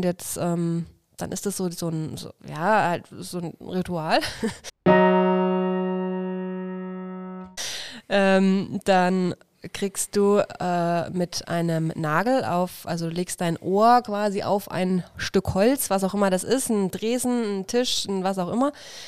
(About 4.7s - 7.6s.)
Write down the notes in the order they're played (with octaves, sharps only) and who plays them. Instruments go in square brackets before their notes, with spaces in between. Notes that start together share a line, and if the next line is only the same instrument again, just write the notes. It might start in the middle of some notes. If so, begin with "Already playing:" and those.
[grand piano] F#3 D#5 A#5